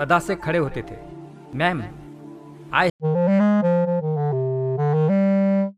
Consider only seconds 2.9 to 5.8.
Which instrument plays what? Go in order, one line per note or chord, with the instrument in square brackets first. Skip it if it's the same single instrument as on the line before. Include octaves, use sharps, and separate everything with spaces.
[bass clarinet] D#3
F3
G3
G#3
F3
F3
D#3
D3
C3
D3
D#3
G3